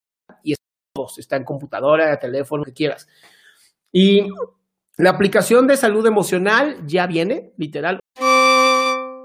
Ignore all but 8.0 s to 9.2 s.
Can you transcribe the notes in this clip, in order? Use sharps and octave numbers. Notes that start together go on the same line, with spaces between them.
C4 D6